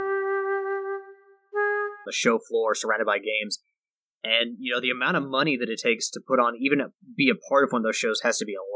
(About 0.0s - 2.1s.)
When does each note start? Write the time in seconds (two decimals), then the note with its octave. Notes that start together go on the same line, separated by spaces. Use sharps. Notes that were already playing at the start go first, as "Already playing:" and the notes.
Already playing: G4
1.53 G#4